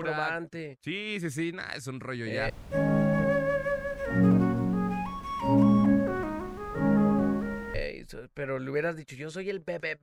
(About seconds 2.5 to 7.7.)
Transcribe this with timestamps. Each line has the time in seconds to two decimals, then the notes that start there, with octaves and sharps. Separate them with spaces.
2.71 D#3 G#3 C#4 C#5
3.97 C#5
4.05 A#2 F#3 A#3 C#4 A#4
4.23 G#4
4.32 D#4
4.39 F#4
4.56 F#4
4.73 G#4
4.90 G#5
5.06 C#6
5.23 C#6
5.40 A#2 G#3 C#4 A#5
5.57 A#5
5.62 C#6
5.85 C#5
6.07 F#4
6.23 D#4
6.40 F#4
6.57 G#4
6.74 D#3 G#3 C#4 A#4
6.97 G#4
7.19 F#4
7.42 A#4